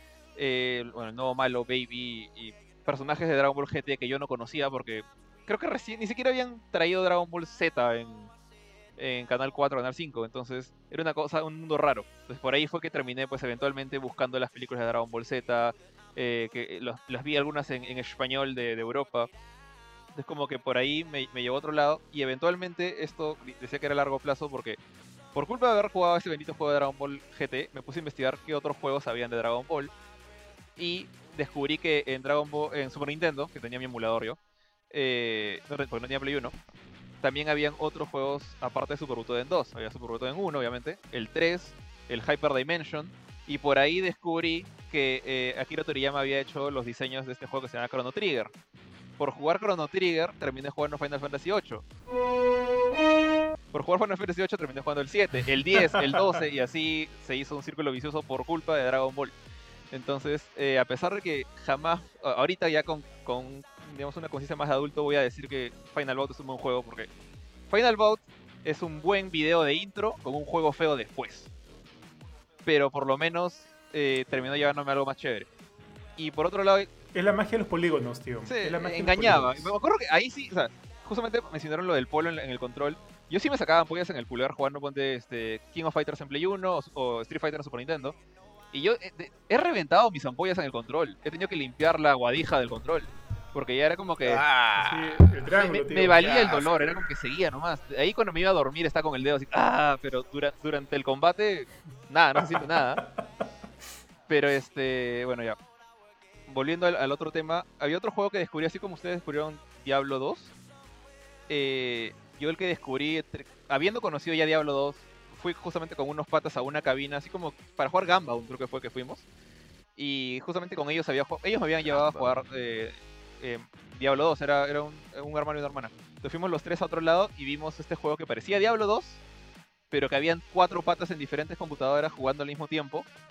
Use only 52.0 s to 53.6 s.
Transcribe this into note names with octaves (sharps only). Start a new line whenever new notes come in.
B3 B4
D#4 D#5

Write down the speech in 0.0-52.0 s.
eh, bueno, el nuevo malo Baby y personajes de Dragon Ball GT que yo no conocía porque creo que recién ni siquiera habían traído Dragon Ball Z en, en Canal 4, Canal 5, entonces era una cosa, un mundo raro. Entonces por ahí fue que terminé pues eventualmente buscando las películas de Dragon Ball Z, eh, que las vi algunas en, español de, Europa. Es como que por ahí me, llevó a otro lado y eventualmente esto decía que era a largo plazo porque por culpa de haber jugado ese bendito juego de Dragon Ball GT me puse a investigar qué otros juegos habían de Dragon Ball y descubrí que en Dragon Ball, en Super Nintendo, que tenía mi emulador yo, eh, porque no tenía Play 1, también habían otros juegos aparte de Super Butoden 2. Había Super Butoden 1, obviamente, el 3, el Hyper Dimension, y por ahí descubrí que eh, Akira Toriyama había hecho los diseños de este juego que se llama Chrono Trigger. Por jugar Chrono Trigger terminé jugando Final Fantasy 8.